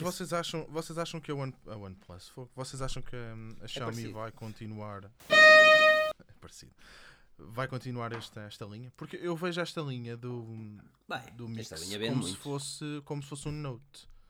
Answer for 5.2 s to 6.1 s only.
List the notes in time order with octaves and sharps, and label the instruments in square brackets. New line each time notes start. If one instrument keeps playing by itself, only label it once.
[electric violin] D#5